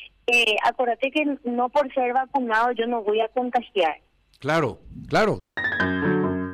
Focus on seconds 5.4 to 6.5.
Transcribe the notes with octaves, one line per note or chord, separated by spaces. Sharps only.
A#6
A6
G#6
F#2 G6
D3 F#3
F#2